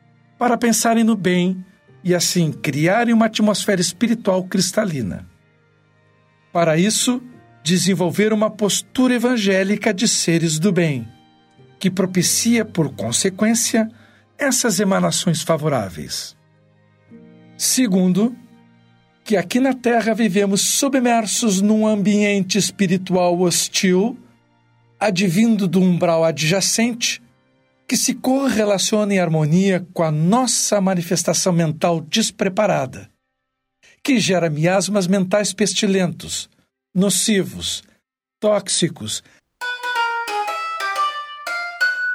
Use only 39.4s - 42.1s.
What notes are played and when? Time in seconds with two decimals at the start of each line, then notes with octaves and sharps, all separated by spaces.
39.61 B4
39.83 B4
39.95 A#4
40.28 G#4
40.48 E5
40.80 G4
40.96 D5
41.47 F5
41.81 F#6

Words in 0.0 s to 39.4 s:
para pensarem no bem e assim criarem uma atmosfera espiritual cristalina. Para isso, desenvolver uma postura evangélica de seres do bem, que propicia, por consequência, essas emanações favoráveis. Segundo, que aqui na Terra vivemos submersos num ambiente espiritual hostil, advindo do umbral adjacente, que se correlaciona em harmonia com a nossa manifestação mental despreparada, que gera miasmas mentais pestilentos, nocivos, tóxicos